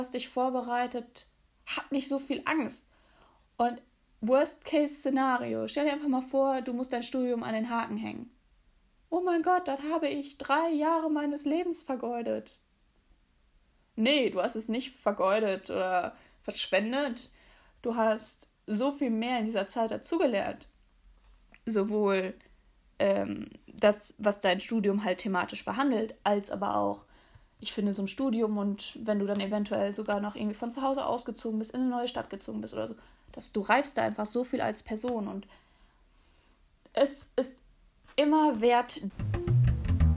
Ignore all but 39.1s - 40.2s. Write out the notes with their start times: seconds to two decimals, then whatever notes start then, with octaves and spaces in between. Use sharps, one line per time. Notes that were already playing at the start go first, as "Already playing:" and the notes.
39.19 G#2
39.34 F4
39.47 B2
39.64 D2 E3
39.85 F2 A3
40.00 D#2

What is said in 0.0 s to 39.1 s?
hast dich vorbereitet, hab nicht so viel Angst. Und Worst-Case-Szenario. Stell dir einfach mal vor, du musst dein Studium an den Haken hängen. Oh mein Gott, dann habe ich drei Jahre meines Lebens vergeudet. Nee, du hast es nicht vergeudet oder verschwendet. Du hast so viel mehr in dieser Zeit dazugelernt. Sowohl ähm, das, was dein Studium halt thematisch behandelt, als aber auch, ich finde, so ein Studium und wenn du dann eventuell sogar noch irgendwie von zu Hause ausgezogen bist, in eine neue Stadt gezogen bist oder so, dass du reifst da einfach so viel als Person und es ist immer wert,